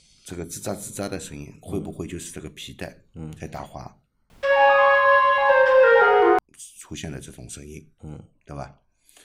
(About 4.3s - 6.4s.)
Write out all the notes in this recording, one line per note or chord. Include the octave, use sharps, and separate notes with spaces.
C#5
A#5
G#5
D#6
C6
C#6
C6
G#5
C5 A#5
C5
A#4
G#5
G#4 F#5
F4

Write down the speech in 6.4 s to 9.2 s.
出现了这种声音？嗯，对吧？